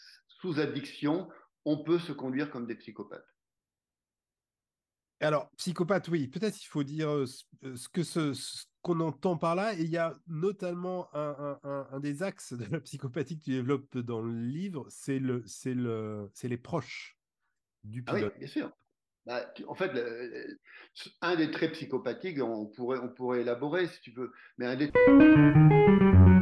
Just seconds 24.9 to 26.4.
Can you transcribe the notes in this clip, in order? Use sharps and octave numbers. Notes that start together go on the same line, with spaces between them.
B4
C#4
D#4
D3
D#3
G#4
G3
G3
F#2
F#3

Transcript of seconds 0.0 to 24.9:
sous addiction, on peut se conduire comme des psychopathes. Alors, psychopathe, oui, peut-être il faut dire euh, ce que ce, qu'on entend par là. Et il y a notamment un, un, un, des axes de la psychopathie que tu développes dans le livre, c'est le, c'est le, c'est les proches du pilote. Ah oui, bien sûr. Bah, en fait, un des traits psychopathiques, on pourrait, on pourrait élaborer si tu veux, mais un des